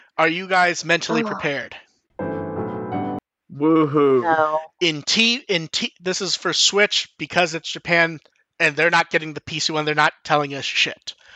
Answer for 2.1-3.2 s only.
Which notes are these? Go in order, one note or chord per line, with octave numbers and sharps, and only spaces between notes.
G1 F#2 E3 A3 C5
B1 A2 F#3 B3
A1 G2 D3 G3 B3 F#5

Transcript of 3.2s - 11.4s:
Woohoo! No. in T in T this is for Switch because it's Japan and they're not getting the PC one. They're not telling us shit.